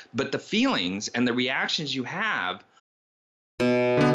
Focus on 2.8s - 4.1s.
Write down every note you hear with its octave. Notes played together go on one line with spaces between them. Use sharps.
B2
D3 B3